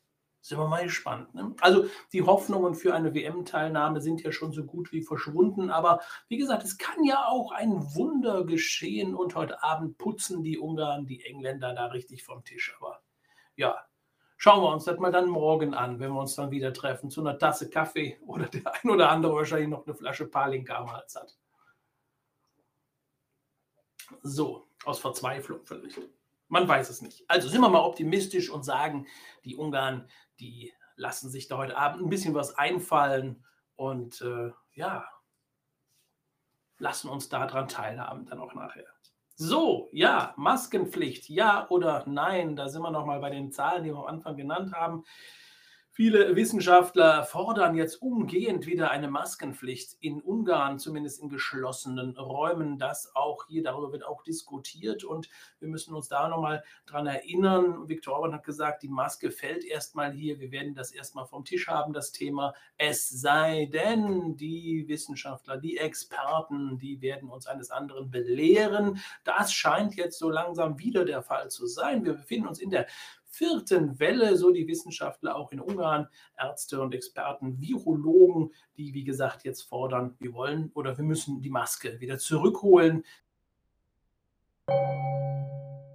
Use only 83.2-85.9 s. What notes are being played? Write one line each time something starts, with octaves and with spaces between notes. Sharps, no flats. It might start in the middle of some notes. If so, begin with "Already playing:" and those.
C#3 C#5 G5